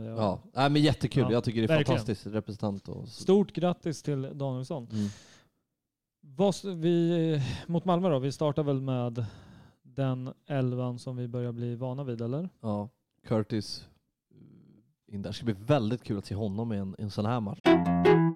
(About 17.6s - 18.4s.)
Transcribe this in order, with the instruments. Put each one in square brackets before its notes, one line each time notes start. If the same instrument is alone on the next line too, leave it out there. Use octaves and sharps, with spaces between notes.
[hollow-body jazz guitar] F2 E4 F#4
F2
E3 F#4 G#4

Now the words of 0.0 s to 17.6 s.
Jag, Ja, Nej, men jättekul. Ja, jag tycker det är verkligen. fantastiskt representant. Och. Stort grattis till Danielsson. Mm. Vi, mot Malmö då, vi startar väl med den elvan som vi börjar bli vana vid, eller? Ja, Curtis in där. Det ska bli väldigt kul att se honom i en, en sån här match.